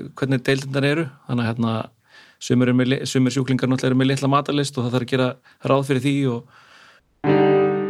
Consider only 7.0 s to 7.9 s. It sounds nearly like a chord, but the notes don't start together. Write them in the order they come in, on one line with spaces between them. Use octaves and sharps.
D3 G3 D#4